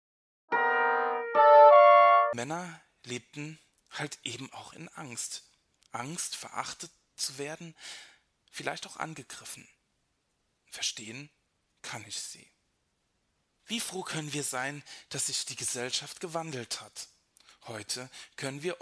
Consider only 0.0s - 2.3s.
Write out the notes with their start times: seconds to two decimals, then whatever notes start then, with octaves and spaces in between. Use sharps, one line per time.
0.52 B3 C4 D#4 A#4
1.35 A4 D5
1.70 F5 C#6